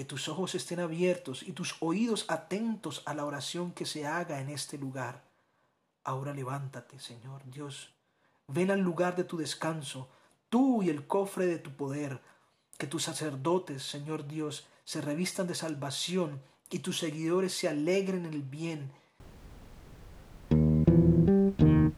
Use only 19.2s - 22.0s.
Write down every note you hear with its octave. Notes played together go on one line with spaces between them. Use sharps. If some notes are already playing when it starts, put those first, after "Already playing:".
D#2
D#1 E2 E3 F3
G3
F1 D#2 D#3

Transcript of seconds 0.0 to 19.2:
tus ojos estén abiertos y tus oídos atentos a la oración que se haga en este lugar Ahora levántate, Señor Dios, ven al lugar de tu descanso, tú y el cofre de tu poder, que tus sacerdotes, Señor Dios, se revistan de salvación y tus seguidores se alegren en el bien.